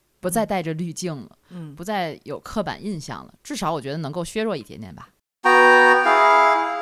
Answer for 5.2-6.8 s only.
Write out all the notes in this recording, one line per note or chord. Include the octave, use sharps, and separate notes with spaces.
B3 F#4 G5 A#5
E4 G#4 F5